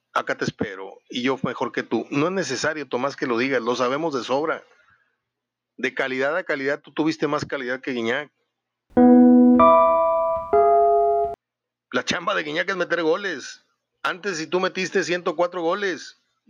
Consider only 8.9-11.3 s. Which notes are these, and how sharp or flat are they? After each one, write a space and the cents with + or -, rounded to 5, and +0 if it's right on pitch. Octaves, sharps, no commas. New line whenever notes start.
B3 +0 E4 -30 B4 +0
E5 +0 B5 +0 D6 +0
G#4 -5 F5 -30